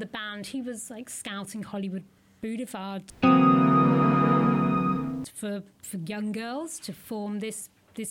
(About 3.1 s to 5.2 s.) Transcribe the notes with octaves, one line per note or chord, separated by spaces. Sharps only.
D3 E3 F#3 A#3 C4 D#6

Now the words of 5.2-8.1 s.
for, for young girls to form this this